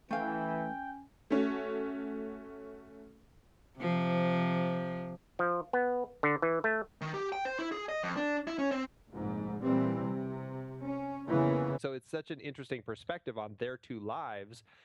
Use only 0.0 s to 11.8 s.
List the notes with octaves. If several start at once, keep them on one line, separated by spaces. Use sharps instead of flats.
E3 A3 C#4 F5 G5
A3 C#4 F#4
C3 F3
F3
B3
D3
E3
A3
D#3
G4
G5
C5
E4
G#4
D#5
F2
D4
E4
C#4
C4
F1 A#1 G#2
A#2 E3 G3 C4
C3
C#4
F2 C#3 E3 A#3 B3 C#4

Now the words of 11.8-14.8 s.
So it's such an interesting perspective on their two lives,